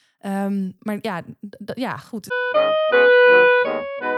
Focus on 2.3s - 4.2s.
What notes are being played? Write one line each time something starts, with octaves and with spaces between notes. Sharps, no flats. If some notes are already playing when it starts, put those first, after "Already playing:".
Already playing: B4
G#2 D#3 G#3 C#4 D#5
B2 G#3 C#4 B4
D#2 D#3 F#3
D#2 D#3 G#3 B3 D#4 C#5
B2 G#3 B3 D#4 B4